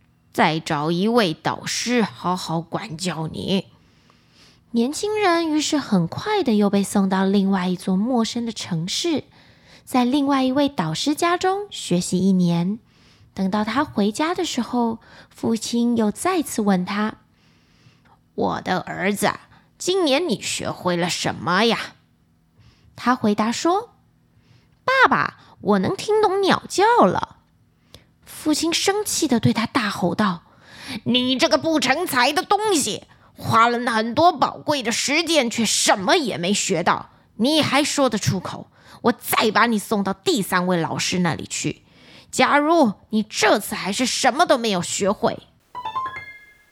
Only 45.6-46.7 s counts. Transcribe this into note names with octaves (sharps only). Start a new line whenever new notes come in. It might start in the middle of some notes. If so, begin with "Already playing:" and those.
B5
A5
C6
G#6
C7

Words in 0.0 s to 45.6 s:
再找一位导师好好管教你。年轻人于是很快的又被送到另外一座陌生的城市。在另外一位导师家中学习一年，等到他回家的时候，父亲又再次问他：“我的儿子，今年你学会了什么呀？”他回答说：“爸爸，我能听懂鸟叫了。”父亲生气地对他大吼道：“你这个不成才的东西，花了很多宝贵的时间，却什么也没学到，你还说得出口？”我再把你送到第三位老师那里去。假如你这次还是什么都没有学会，